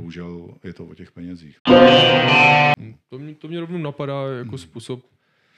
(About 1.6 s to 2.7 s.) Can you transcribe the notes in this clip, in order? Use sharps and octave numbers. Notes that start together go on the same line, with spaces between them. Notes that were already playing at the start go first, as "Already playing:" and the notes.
B2 F3 B3 F4 C5
D3
D#3
D#3
C3
D3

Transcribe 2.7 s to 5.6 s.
No. To mě, to mě rovnou napadá jako hmm. způsob,